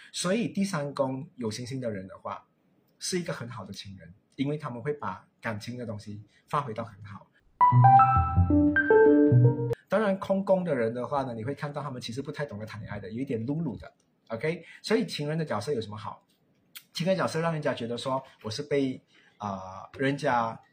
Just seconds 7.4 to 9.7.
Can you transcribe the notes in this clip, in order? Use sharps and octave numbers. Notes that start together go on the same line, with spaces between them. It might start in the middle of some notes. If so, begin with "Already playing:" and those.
B5
B2
G5
E6
E2
F2
D4
G6
A4
D4
B2
A#4